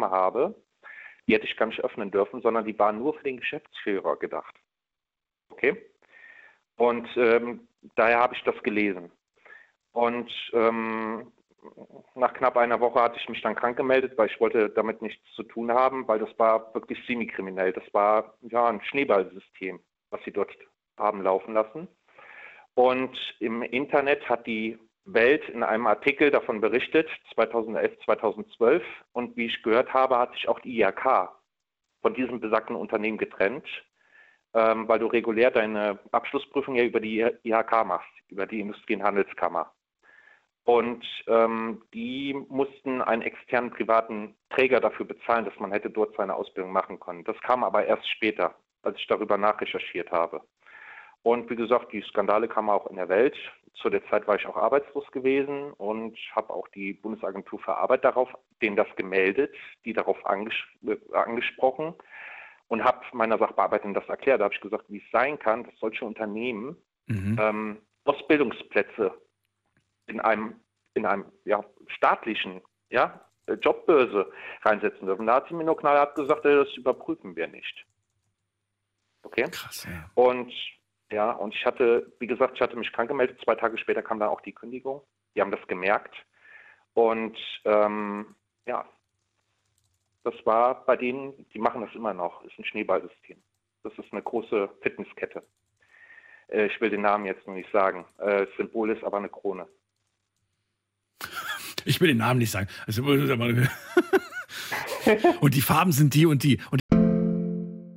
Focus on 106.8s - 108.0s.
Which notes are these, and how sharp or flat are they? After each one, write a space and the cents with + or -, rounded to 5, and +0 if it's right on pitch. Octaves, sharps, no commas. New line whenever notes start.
F3 +0 A3 +0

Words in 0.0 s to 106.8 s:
habe, die hätte ich gar nicht öffnen dürfen, sondern die war nur für den Geschäftsführer gedacht. Okay? Und ähm, daher habe ich das gelesen. Und ähm, nach knapp einer Woche hatte ich mich dann krank gemeldet, weil ich wollte damit nichts zu tun haben, weil das war wirklich semi-kriminell. Das war ja ein Schneeballsystem, was sie dort haben laufen lassen. Und im Internet hat die Welt in einem Artikel davon berichtet, 2011, 2012. Und wie ich gehört habe, hat sich auch die IHK von diesem besagten Unternehmen getrennt, ähm, weil du regulär deine Abschlussprüfung ja über die IHK machst, über die Industrie- und Handelskammer. Und ähm, die mussten einen externen privaten Träger dafür bezahlen, dass man hätte dort seine Ausbildung machen können. Das kam aber erst später, als ich darüber nachrecherchiert habe. Und wie gesagt, die Skandale kamen auch in der Welt. Zu der Zeit war ich auch arbeitslos gewesen und habe auch die Bundesagentur für Arbeit darauf, denen das gemeldet, die darauf anges angesprochen und habe meiner Sachbearbeiterin das erklärt. Da habe ich gesagt, wie es sein kann, dass solche Unternehmen Mhm. ähm, Ausbildungsplätze in einem, in einem ja, staatlichen ja, Jobbörse reinsetzen dürfen. Da hat sie mir nur knallhart gesagt, das überprüfen wir nicht. Okay? Krass, ja. Und ja, und ich hatte, wie gesagt, ich hatte mich krank gemeldet. Zwei Tage später kam dann auch die Kündigung. Die haben das gemerkt. Und ähm, ja, das war bei denen, die machen das immer noch, ist ein Schneeballsystem. Das ist eine große Fitnesskette. Äh, ich will den Namen jetzt noch nicht sagen. Äh, das Symbol ist aber eine Krone. Ich will den Namen nicht sagen. Also, und die Farben sind die und die. Und